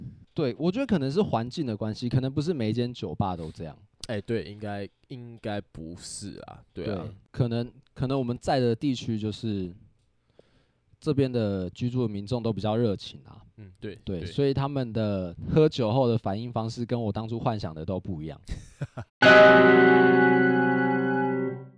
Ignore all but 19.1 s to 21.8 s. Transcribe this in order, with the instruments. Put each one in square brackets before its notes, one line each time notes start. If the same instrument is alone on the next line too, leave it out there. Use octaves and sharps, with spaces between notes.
[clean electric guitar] C3 F#3 G3 [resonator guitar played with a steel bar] C4 F#4 D#5 [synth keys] G#5 F#6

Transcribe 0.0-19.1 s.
对我觉得可能是环境的关系，可能不是每一间酒吧都这样。哎、欸，对，应该应该不是啊，对啊，对可能可能我们在的地区就是这边的居住的民众都比较热情啊，嗯，对对，对，所以他们的喝酒后的反应方式跟我当初幻想的都不一样。